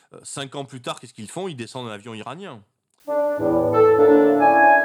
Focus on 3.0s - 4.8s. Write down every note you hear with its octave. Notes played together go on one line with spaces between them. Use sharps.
D4
E2 A2
A4
A2 D3 A#3 D4
C#4 E4 D5 G#5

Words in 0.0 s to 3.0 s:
Cinq ans plus tard, qu'est-ce qu'ils font? Ils descendent un avion iranien.